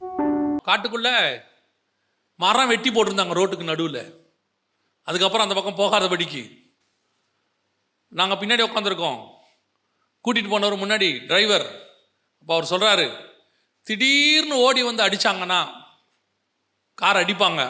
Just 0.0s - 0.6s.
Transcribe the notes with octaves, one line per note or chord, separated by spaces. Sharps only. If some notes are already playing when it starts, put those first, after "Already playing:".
Already playing: F#4
D4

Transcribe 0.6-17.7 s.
காட்டுக்குள்ள மரம் வெட்டி போட்டிருந்தாங்க ரோட்டுக்கு நடுவில். அதுக்கப்புறம் அந்த பக்கம் போகாதபடிக்கு. நாங்கள் பின்னாடி உட்காந்துருக்கோம் கூட்டிகிட்டு போனவர் முன்னாடி டிரைவர். அப்போ அவர் சொல்கிறாரு திடீர்னு ஓடி வந்து அடித்தாங்கன்னா கார் அடிப்பாங்க.